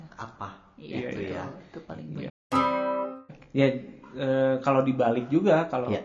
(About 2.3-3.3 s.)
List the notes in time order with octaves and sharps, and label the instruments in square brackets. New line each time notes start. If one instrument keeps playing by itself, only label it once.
[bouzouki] E3 G3 [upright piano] C4 D#6 E6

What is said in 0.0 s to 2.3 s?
apa Iya, Iya, betul. iya. Itu paling Iya.